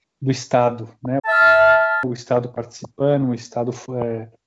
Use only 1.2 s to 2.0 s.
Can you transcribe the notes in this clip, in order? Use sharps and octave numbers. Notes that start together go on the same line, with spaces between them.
E5 A5 F6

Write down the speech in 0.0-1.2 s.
do Estado, né?